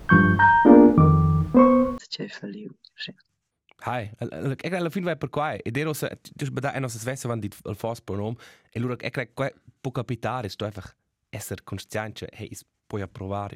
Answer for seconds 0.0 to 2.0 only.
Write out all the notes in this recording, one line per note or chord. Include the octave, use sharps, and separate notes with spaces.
G2 F3 C#6 G6
A#5 G6
A#3 B3 D4 F4 G#4 A#4
F2 D#3 D6
B3 C5 C#6